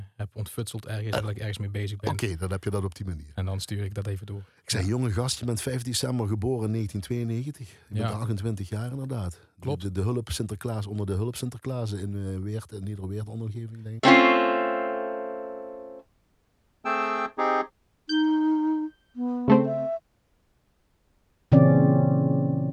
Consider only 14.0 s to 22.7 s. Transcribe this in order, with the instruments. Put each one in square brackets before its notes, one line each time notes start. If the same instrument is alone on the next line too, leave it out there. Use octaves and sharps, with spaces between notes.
[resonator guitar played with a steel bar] A3 C4 C#4 F4
[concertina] A3 C4 G#4 G5 A5 E6
C4 D#4 G4 G#4
[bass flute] D#4 [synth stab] G6
[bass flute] B3
[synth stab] C#3 A3 C4
[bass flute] E5
[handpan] A#2 C#3 E3 C4 C#4 D5